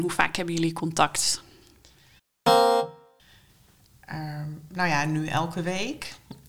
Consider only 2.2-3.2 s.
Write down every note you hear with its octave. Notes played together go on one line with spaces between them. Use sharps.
A#3 C4